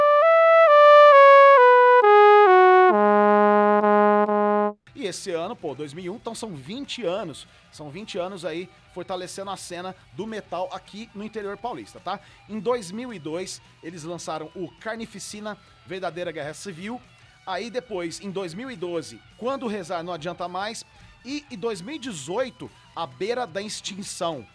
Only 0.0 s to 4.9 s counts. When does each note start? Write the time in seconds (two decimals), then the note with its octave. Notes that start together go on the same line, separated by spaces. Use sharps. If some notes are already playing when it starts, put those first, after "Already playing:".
Already playing: D5
0.23 E5
0.68 D5
1.13 C#5
1.58 B4
2.03 G#4
2.47 F#4
2.92 G#3
3.81 G#3
4.27 G#3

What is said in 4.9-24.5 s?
E esse ano, pô, 2001, então são 20 anos. São 20 anos aí fortalecendo a cena do metal aqui no interior paulista, tá? Em 2002, eles lançaram o Carnificina Verdadeira Guerra Civil. Aí depois, em 2012, Quando Rezar Não Adianta Mais. E em 2018, A Beira da Extinção,